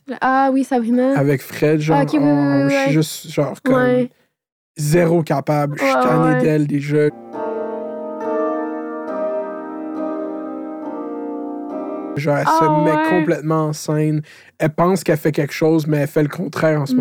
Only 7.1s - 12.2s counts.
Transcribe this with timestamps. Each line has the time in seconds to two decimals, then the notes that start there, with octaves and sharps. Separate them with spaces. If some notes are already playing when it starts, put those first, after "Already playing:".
Already playing: A#2 G3 C4
7.33 D#3 A3 D#4
8.20 A#3 D#4 A4
9.07 G3 C4 D#4
9.95 G3 C4 D#4
10.82 F3 A#3 D4
11.69 G3 C4 D#4 G4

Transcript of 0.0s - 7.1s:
Ah oui, Sabrina. Avec Fred, genre. Ah, ok, oui, oui, oui, je suis juste, genre, comme. Ouais. Zéro capable. Je suis Ouais, tanné ouais. d'elle déjà.